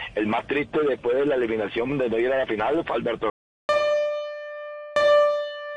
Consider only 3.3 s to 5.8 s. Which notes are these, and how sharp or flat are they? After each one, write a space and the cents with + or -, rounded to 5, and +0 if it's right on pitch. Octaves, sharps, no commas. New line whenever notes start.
D5 +15
D5 +0